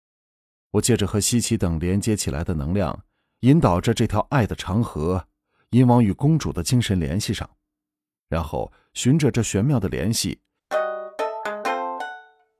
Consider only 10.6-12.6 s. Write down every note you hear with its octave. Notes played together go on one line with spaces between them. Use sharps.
G3 F#4 D#5
A4 D#5 E5
G#3
C4 F4 A4 C5
F#5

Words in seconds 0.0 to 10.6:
我借着和西奇等连接起来的能量，引导着这条爱的长河，引往与公主的精神联系上，然后循着这玄妙的联系，